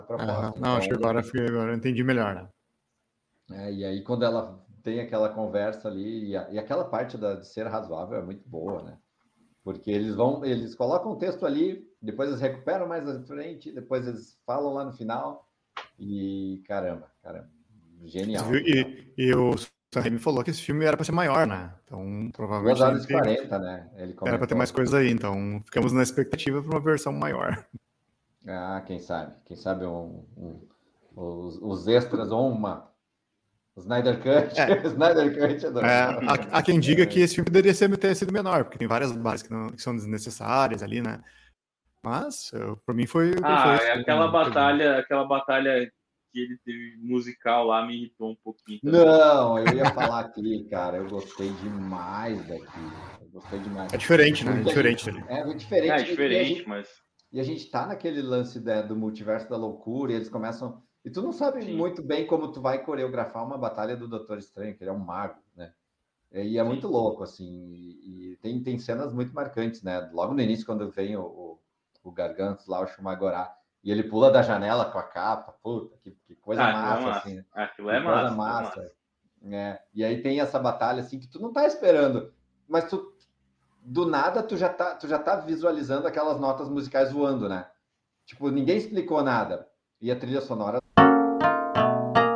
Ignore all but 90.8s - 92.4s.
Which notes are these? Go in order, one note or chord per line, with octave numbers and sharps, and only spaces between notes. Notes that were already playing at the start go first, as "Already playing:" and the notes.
A#3 C#4 F#4 A4
D#4 F4
B2 A3 B3
A#3 G#4 A#5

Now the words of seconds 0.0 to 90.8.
a proposta. não, então, acho que agora, agora eu entendi melhor, né? É, e aí, quando ela tem aquela conversa ali, e, a, e aquela parte da, de ser razoável é muito boa, né? Porque eles vão, eles colocam o texto ali, depois eles recuperam mais à frente, depois eles falam lá no final, e caramba, caramba, genial. E, e, o Sam me falou que esse filme era para ser maior, né? Então, provavelmente. 2 horas e 40, né? Ele era para ter mais coisas aí, então ficamos na expectativa para uma versão maior. Ah, quem sabe? Quem sabe um, um, os, os extras ou uma Snyder Cut. É. Snyder Cut é, é há, há, quem diga que esse filme deveria ser, ter sido menor, porque tem várias bases que, não, que são desnecessárias ali, né? Mas, para mim foi. Ah, foi aquela batalha, aquela batalha que ele teve musical lá me irritou um pouquinho. Também. Não, eu ia falar aqui, cara, eu gostei demais daqui. Eu gostei demais. É diferente, né? É diferente. É, é diferente. É diferente, gente, mas. E a gente tá naquele lance né, do multiverso da loucura, e eles começam e tu não sabe Sim. muito bem como tu vai coreografar uma batalha do Doutor Estranho, que ele é um mago, né? E é Sim. muito louco, assim. E, tem, tem cenas muito marcantes, né? Logo no início, quando vem o, o, o Gargantos lá, o Shumagorá, e ele pula da janela com a capa, puta, que, que coisa ah, massa, é massa, assim. Aquilo é massa. Coisa massa. É massa. É. E aí tem essa batalha, assim, que tu não tá esperando, mas tu, do nada, tu já tá, tu já tá visualizando aquelas notas musicais voando, né? Tipo, ninguém explicou nada. E a trilha sonora